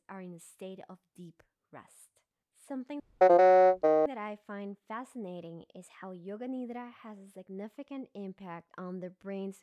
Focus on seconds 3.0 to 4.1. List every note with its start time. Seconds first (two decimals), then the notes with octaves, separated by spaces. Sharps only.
3.21 F#3
3.29 F3
3.38 F#3
3.84 D#3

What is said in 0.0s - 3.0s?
are in a state of deep rest. Something